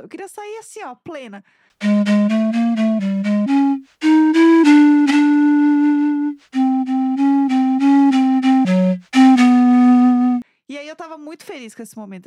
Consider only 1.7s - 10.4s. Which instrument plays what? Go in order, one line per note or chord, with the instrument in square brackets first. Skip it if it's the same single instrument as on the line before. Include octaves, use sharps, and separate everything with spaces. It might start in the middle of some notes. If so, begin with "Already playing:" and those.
[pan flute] G#3
G#3
A3
A#3
A3
G3
G#3
C#4
D#4
E4
D4
C#4
D4
C4
C4
C#4
C4
C#4
C4
C4
F#3
C4
B3